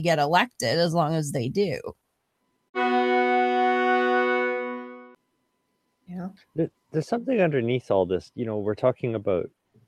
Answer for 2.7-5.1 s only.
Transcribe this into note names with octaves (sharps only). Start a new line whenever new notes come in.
B3 F#4